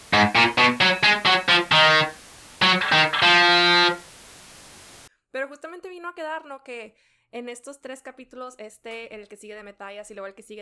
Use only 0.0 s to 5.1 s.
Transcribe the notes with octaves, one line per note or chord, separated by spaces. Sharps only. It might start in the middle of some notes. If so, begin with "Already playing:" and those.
G#2
A#2
B2
F#3
G#3
F#3
F3
D#3
F#3
D#3
F3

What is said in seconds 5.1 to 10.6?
Pero justamente vino a quedar, ¿no? Que en estos tres capítulos, este, el que sigue de Metallas y luego el que sigue